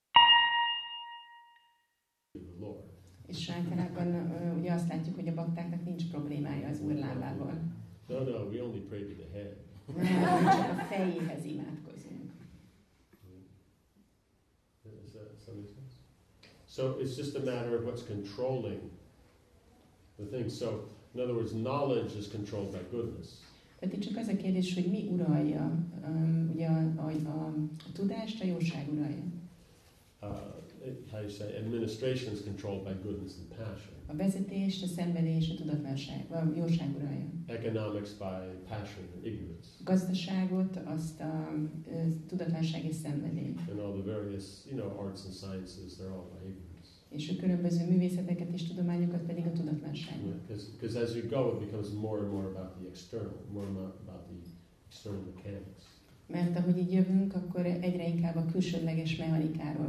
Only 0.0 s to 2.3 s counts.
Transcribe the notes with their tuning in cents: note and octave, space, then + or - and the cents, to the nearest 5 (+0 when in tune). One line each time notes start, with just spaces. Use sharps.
A#5 +20